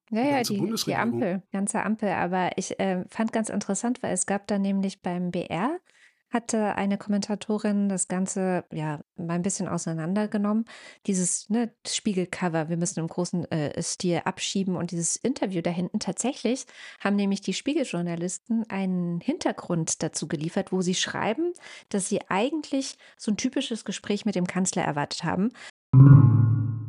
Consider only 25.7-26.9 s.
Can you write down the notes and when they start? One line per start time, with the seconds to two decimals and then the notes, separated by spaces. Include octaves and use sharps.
25.93 C3
26.00 C#3
26.06 D3
26.13 A2